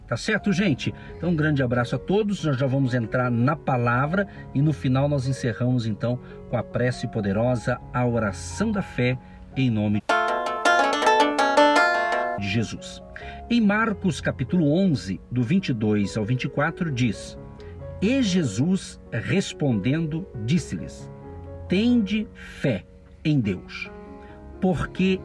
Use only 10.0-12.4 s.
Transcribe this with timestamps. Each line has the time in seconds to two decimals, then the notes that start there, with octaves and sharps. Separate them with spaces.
10.09 A3 F4
10.28 B2
10.46 A3
10.65 B2 F4
10.79 A3 C#4
10.93 D4
11.02 B2 A4
11.20 A3 D4
11.38 B2 C#4
11.57 A3 D4
11.76 B2 F4
11.94 A3
12.12 B2